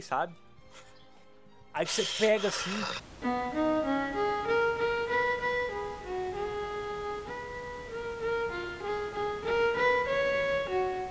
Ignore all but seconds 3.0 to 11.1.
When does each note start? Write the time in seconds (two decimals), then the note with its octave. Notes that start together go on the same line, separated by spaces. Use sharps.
3.22 B3
3.54 D#4
3.85 C#4
4.15 G#4
4.47 A#4
4.78 A#4
5.09 B4
5.41 B4
5.71 G#4
6.03 F#4
6.34 G#4
7.28 B4
7.90 A#4
8.20 A#4
8.51 F4
8.82 G#4
9.14 G#4
9.44 A#4
9.77 B4
10.08 C#5
10.69 F#4